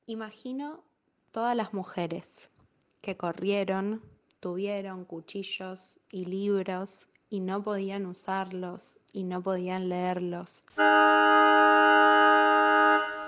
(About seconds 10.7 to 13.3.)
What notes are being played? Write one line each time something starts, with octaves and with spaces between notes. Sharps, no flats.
D#4 G#4 F6 F#6